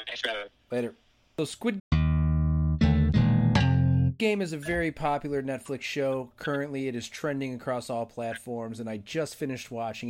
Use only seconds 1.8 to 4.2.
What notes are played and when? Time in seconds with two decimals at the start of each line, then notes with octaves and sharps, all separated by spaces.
1.92 D#2
2.81 D#2 D3 A3
3.14 E1 A#2 D#3 G#3
3.60 F2 C3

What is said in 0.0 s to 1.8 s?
Thanks for having me. Later. So, Squid